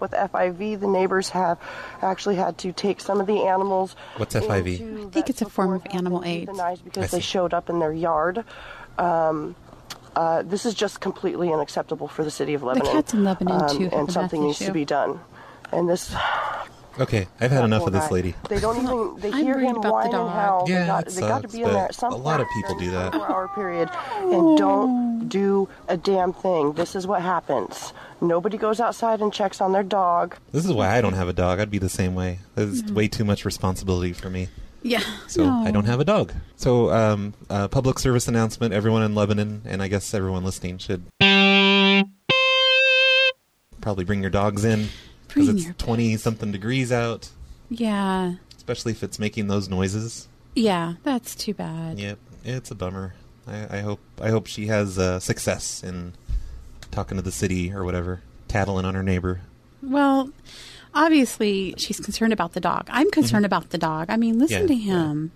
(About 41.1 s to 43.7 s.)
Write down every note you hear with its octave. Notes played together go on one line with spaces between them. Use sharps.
G3
C5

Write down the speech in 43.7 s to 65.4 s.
probably bring your dogs in because it's twenty something degrees out, Yeah. especially if it's making those noises. Yeah. That's too bad. Yep, it's a bummer. I, I hope I hope she has uh, success in talking to the city or whatever, tattling on her neighbor. Well, obviously she's concerned about the dog. I'm concerned mm-hmm. about the dog. I mean, listen Yeah, to him.